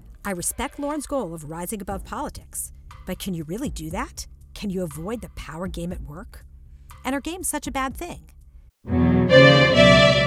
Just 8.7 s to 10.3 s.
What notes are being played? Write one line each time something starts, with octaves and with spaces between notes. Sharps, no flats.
E2 B2 F#3
D#2 C#3 F3 C5 D5
C#2 B2 F#3 D5 E5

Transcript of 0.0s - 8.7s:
I respect Lauren's goal of rising above politics, but can you really do that? Can you avoid the power game at work? And are games such a bad thing?